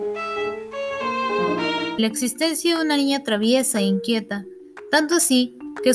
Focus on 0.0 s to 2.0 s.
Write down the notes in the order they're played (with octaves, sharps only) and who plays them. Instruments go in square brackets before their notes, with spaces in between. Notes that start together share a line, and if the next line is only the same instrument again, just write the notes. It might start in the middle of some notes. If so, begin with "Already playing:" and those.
Already playing: [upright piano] G#3 G#4
[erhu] E5
[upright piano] G#4
A3 A4
[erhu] C#5
[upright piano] A4
[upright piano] A#3 A#4 [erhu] C5
[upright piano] G4
G#3 G#4
F3 F4
D#4
[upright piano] E4 [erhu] A#4
[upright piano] D#4
E4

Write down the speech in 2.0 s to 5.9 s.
la existencia de una niña traviesa e inquieta, tanto así que